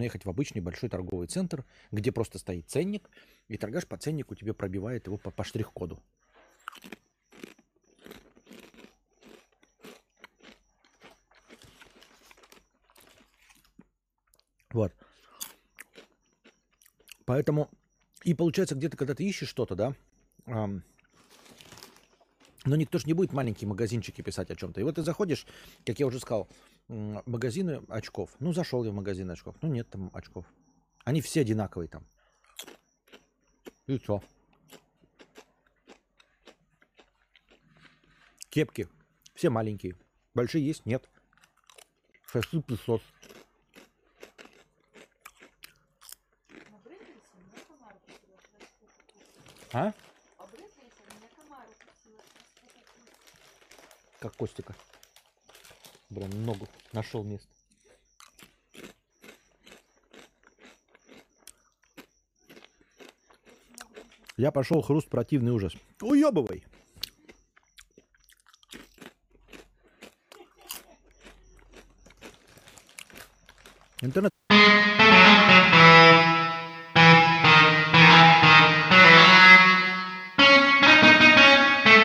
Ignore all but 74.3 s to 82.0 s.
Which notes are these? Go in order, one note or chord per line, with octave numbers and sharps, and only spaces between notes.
G#3
A3
F#3
G#3
F#3
E3
E3
D#3
E3
D#3
E3
D#3
F#3
E3
F#3
C#4
C#4
D#4
D#4
D#4
C#4
A3